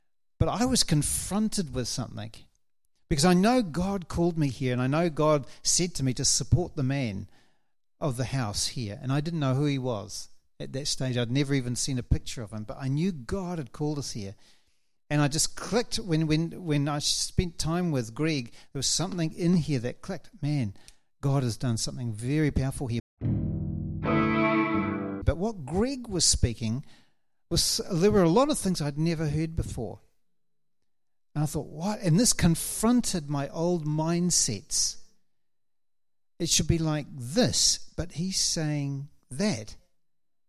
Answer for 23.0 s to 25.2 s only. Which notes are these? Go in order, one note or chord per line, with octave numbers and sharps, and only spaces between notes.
F#1 D#2 A#2 G3
D3 A3 E4 B4 D#6
G2